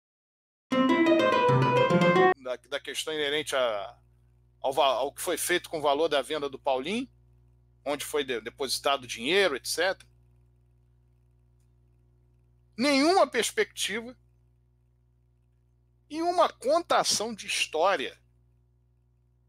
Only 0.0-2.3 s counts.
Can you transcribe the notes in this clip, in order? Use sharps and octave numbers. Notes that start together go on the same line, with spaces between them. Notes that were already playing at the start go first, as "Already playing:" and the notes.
C4
E4
D#5
C5
B4
C3
B4
C5
F3
C5
F#4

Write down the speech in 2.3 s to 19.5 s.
da, da, questão inerente a, ao, ao, que foi feito com o valor da venda do Paulinho, onde foi de, depositado dinheiro, etc nenhuma perspectiva e uma contação de história,